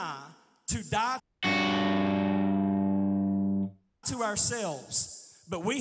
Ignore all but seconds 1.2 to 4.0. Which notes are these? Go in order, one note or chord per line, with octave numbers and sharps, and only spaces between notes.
G2 F#4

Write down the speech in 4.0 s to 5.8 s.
to ourselves, but we